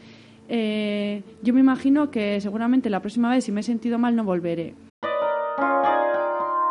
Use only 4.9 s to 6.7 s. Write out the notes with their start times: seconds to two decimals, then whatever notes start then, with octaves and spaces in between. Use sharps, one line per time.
5.03 B4 D5 D#5
5.22 A#4
5.58 C#4 F4
5.84 D#4 G#4 D5 G#5
6.14 G5
6.40 C6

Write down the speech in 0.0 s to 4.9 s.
Eh, yo me imagino que seguramente la próxima vez, si me he sentido mal, no volveré.